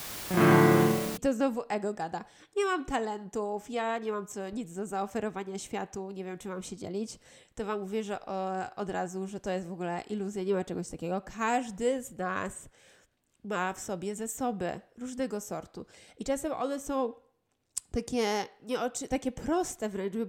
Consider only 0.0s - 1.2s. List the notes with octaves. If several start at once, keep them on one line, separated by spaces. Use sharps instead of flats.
A2 D3 F3 F#3